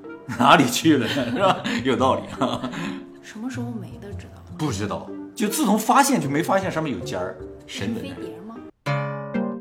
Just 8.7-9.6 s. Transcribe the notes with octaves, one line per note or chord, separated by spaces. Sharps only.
C#3 G#3 D5
G3 A#3 C5